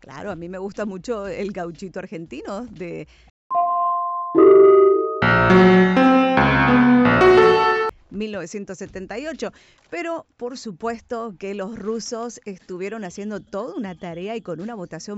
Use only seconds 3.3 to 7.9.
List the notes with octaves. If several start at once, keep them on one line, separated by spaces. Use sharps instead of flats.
F5 C6
E4 F#4 G4 A4 D#5 D#6
A#1
F#3
C4
C#2
B3
A#1
F#4
A4